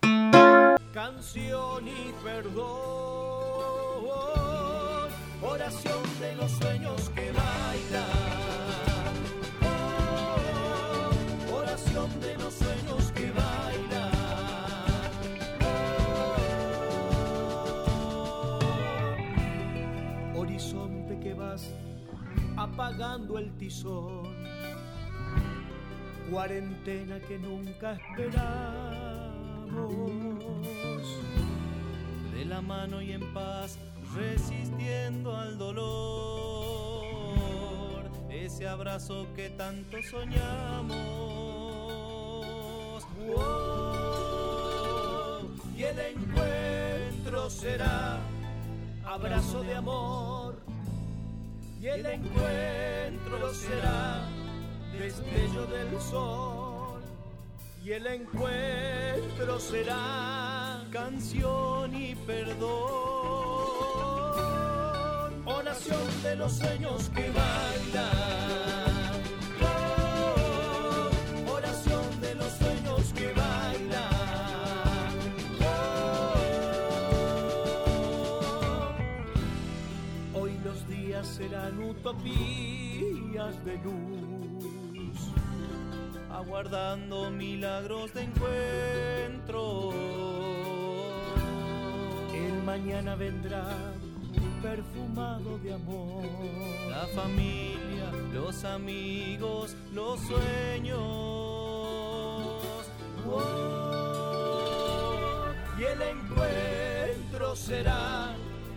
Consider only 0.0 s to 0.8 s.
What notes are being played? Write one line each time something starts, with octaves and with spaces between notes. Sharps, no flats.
A3
C#4 F4 A4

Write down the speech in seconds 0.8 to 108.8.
canción y perdón, oración de los sueños que bailan, oh, oración de los sueños apagando el tizón. Cuarentena que nunca esperamos. De la mano y en paz, resistiendo al dolor. Ese abrazo que tanto soñamos. y el encuentro será abrazo de amor y el encuentro será destello del sol. Y el encuentro será canción y perdón. Oración de los sueños que bailan utopías de luz, aguardando milagros de encuentro. El mañana vendrá perfumado de amor. La familia, los amigos, los sueños. y el encuentro será